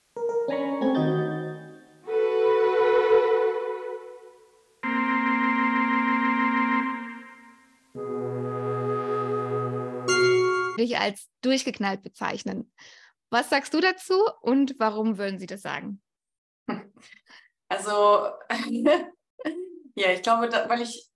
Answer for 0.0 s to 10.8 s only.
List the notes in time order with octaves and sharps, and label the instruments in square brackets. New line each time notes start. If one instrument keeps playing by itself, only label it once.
[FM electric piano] A#4
A#4
C#4 D4 G#5 A#5 B5 C#6
A3 C4 G4 G#6
D#3 F#4 D#5 G6 A6
[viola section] F#4 A4 B4
[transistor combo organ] A#3 C4
[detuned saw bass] B2 [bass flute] G#4
[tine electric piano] F#4 [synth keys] C#6 F6 C7